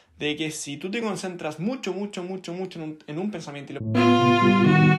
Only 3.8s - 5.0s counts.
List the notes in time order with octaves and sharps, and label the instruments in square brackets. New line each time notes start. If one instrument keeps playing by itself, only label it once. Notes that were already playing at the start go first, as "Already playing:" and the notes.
Already playing: [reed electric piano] A2
[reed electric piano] B3 [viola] F4
[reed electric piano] C3
G3
[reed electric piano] D#3 [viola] F#4